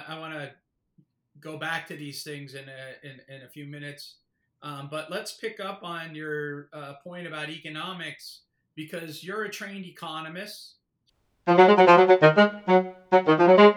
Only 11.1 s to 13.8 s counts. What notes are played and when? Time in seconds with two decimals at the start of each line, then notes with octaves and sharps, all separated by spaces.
11.48 F3
11.58 F#3
11.67 G#3
11.77 F#3
11.87 F3
11.97 F#3
12.08 F#3
12.22 D#3
12.37 G#3
12.67 F#3
13.12 F#3
13.27 D#3
13.38 F3
13.47 F#3
13.57 G#3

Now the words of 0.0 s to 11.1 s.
I want to go back to these things in a, in, in a few minutes. Um, but let's pick up on your uh, point about economics because you're a trained economist.